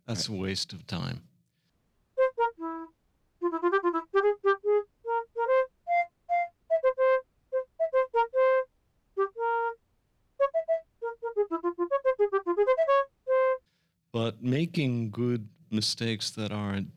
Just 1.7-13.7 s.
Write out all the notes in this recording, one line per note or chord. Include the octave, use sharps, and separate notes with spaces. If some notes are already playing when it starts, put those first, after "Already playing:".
C5
A#4
E4
F4
E4
F4
G4
F4
E4
G4
G#4
G4
G#4
A#4
A#4
C5
F5
F5
E5
C5
C5
C5
E5
C5
A#4
C5
G4
A#4
C#5
E5
E5
A#4
A#4
G#4
E4
F4
F4
C#5
C5
G#4
G4
F4
G#4
C5
E5
C#5
C5